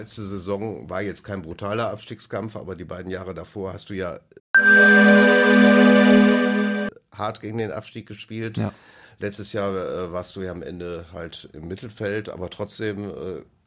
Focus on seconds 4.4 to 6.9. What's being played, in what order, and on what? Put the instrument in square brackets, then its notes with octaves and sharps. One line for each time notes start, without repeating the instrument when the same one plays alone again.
[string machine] G#3 B3 D5 [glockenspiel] G6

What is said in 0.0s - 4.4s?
letzte Saison war jetzt kein brutaler Abstiegskampf, aber die beiden Jahre davor hast du ja